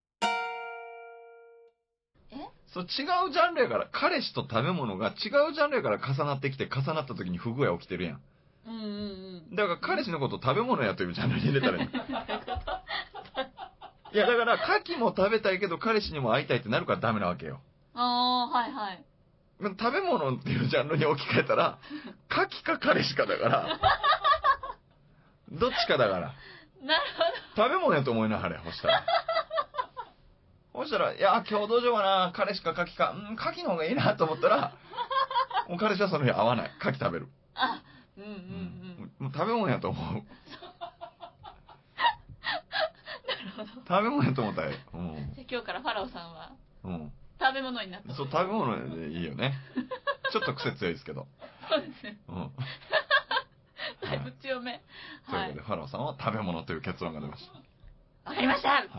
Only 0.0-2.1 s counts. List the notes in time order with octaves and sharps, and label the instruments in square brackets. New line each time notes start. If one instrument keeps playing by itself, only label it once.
[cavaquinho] A#4 F5 F#5